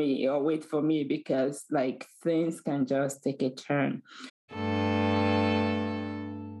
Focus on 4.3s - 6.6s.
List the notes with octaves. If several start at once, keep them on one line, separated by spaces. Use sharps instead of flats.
G2 A3 A4